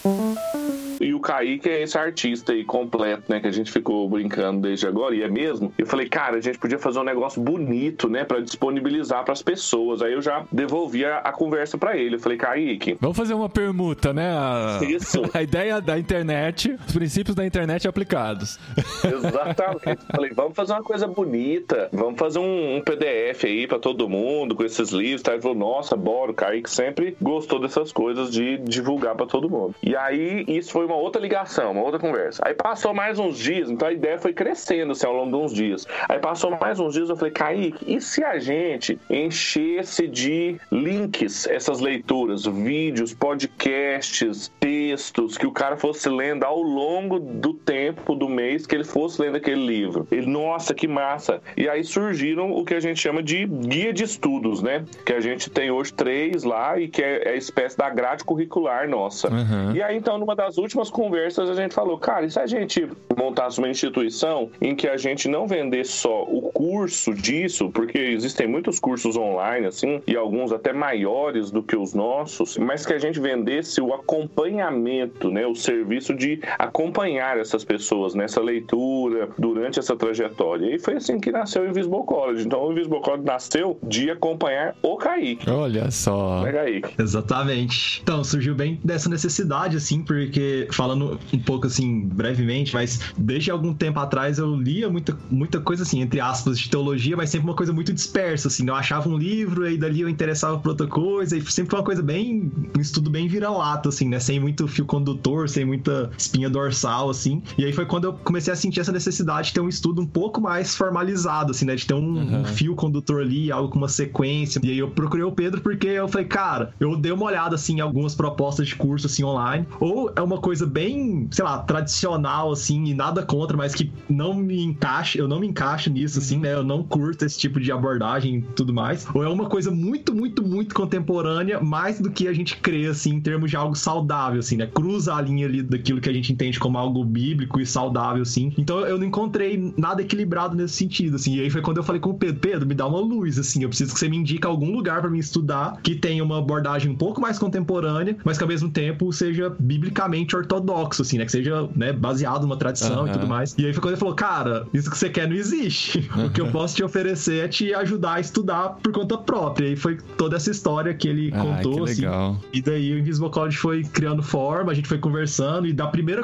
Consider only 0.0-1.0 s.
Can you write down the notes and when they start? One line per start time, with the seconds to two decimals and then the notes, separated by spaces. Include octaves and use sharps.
0.05 G3
0.19 A3
0.36 E5
0.54 D4
0.69 C#4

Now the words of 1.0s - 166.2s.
E o Kaique é esse artista aí completo, né, que a gente ficou brincando desde agora, e é mesmo. Eu falei, cara, a gente podia fazer um negócio bonito, né, pra disponibilizar pras pessoas. Aí eu já devolvi a, a conversa pra ele. Eu falei, Kaique, Vamos fazer uma permuta, né? A, Isso. a ideia da internet, os princípios da internet aplicados. Exatamente. Falei, vamos fazer uma coisa bonita, vamos fazer um, um PDF aí pra todo mundo com esses livros. Tá? Ele falou, nossa, bora, o Kaique sempre gostou dessas coisas de divulgar pra todo mundo. E aí, isso foi uma outra ligação, uma outra conversa. Aí passou mais uns dias, então a ideia foi crescendo assim, ao longo de uns dias. Aí passou mais uns dias, eu falei, Kaique, e se a gente enchesse de links essas leituras, vídeos, podcasts, textos, que o cara fosse lendo ao longo do tempo do mês que ele fosse lendo aquele livro. Ele, nossa, que massa! E aí surgiram o que a gente chama de guia de estudos, né? Que a gente tem hoje três lá e que é, é a espécie da grade curricular nossa. Uhum. E aí, então, numa das últimas conversas, a gente falou, cara, e se a gente montasse uma instituição em que a gente não vendesse só o curso disso, porque existem muitos cursos online, assim, e alguns até maiores do que os nossos, mas que a gente vendesse o acompanhamento, né? O serviço de acompanhar essas pessoas nessa leitura, durante essa trajetória. E foi assim que nasceu o Invisible College. Então, o Invisible College nasceu de acompanhar o Kaique. Olha só. Né, Kaique? Exatamente. Então, surgiu bem dessa necessidade, assim, porque, falando um pouco assim, brevemente, mas desde algum tempo atrás eu lia muita, muita coisa, assim, entre aspas, de teologia, mas sempre uma coisa muito dispersa, assim. Eu achava um livro e dali eu interessava por outra coisa, e sempre foi uma coisa bem. um estudo bem vira-lata, assim, né? Sem muito fio condutor, sem muita espinha dorsal, assim. E aí foi quando eu comecei a sentir essa necessidade de ter um estudo um pouco mais formalizado, assim, né? De ter um, Uhum. um fio condutor ali, algo com uma sequência. E aí eu procurei o Pedro porque eu falei, cara, eu dei uma olhada, assim, em algumas propostas de curso, assim, online. Ou é uma coisa bem, sei lá, tradicional, assim, e nada contra, mas que não me encaixa, eu não me encaixo nisso, assim, né? Eu não curto esse tipo de abordagem e tudo mais. Ou é uma coisa muito, muito, muito contemporânea, mais do que a gente crê, assim, em termos de algo saudável, assim, né? Cruza a linha ali daquilo que a gente entende como algo bíblico e saudável, assim. Então eu não encontrei nada equilibrado nesse sentido, assim. E aí foi quando eu falei com o Pedro, Pedro, me dá uma luz, assim. Eu preciso que você me indique algum lugar pra mim estudar que tenha uma abordagem um pouco mais contemporânea, mas que ao mesmo tempo seja biblicamente ortodoxo, assim, né? Que seja, né, baseado numa tradição e tudo mais. E aí foi quando ele falou, cara, isso que você quer não existe. O que eu posso te oferecer é te ajudar a estudar por conta própria. E foi toda essa história que ele Ah, contou, que assim. legal. E daí o Invisible College foi criando forma, a gente foi conversando, e da primeira